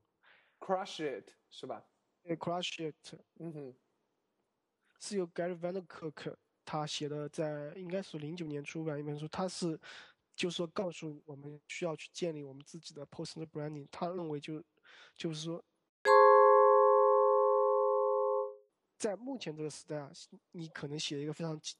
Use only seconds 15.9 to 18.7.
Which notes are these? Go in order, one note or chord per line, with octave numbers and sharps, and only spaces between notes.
G#4 C5 A5 C6 C#6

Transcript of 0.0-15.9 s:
Crush it 是吧？对，Crush it，嗯哼，是由 Gary Vaynerchuk 他写的，在应该是零九年出版一本书。他是 就是说告诉我们需要去建立我们自己的 personal branding。他认为就就是说，